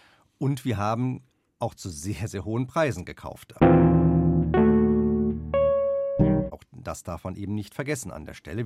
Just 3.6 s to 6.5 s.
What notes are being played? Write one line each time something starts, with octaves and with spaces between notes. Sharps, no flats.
D#2 A#2 E3 C4 F4
A3 F#4
C#5
B1 D#3 G3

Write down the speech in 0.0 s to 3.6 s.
Und wir haben auch zu sehr, sehr hohen Preisen gekauft.